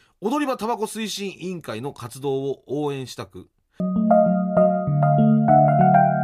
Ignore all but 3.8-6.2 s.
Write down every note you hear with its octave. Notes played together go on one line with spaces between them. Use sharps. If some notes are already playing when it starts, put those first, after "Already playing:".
Already playing: F#3 D#5
A3
D#5 F5
F#3
F#3 D#5 F5
D3
D#5 F5
A3
D3 E5 F#5
F5
F#3 F#5
F5 G5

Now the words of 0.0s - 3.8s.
踊り場タバコ推進委員会の活動を応援したく、